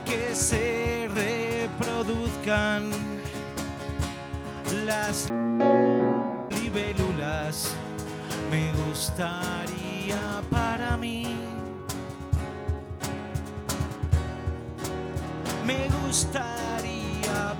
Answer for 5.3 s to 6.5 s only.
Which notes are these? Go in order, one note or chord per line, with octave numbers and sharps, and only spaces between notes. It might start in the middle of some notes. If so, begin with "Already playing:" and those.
Already playing: A#2
B2 C#4
C#2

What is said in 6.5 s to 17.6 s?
libélulas me gustaría para mí. Me gustaría